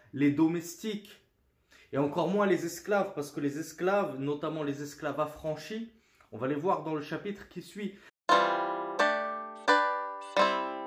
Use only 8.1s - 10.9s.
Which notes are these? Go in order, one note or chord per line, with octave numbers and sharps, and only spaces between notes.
E3 G3 C4 F4
A3 D4 G4 D5
D4 G4 B4 D5
G3 C4 E4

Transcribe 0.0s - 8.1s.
les domestiques et encore moins les esclaves, parce que les esclaves, notamment les esclaves affranchis, on va les voir dans le chapitre qui suit.